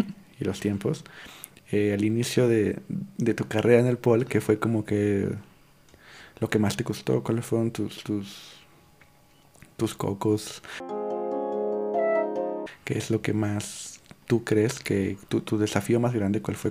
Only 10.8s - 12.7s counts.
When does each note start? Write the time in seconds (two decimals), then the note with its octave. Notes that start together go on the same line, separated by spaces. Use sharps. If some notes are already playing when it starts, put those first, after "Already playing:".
Already playing: F3 C4
10.89 G#3
11.10 F3
11.31 C#4
11.52 G#3
11.72 D#4
11.93 F3 E5 F5
12.15 D#4
12.36 F3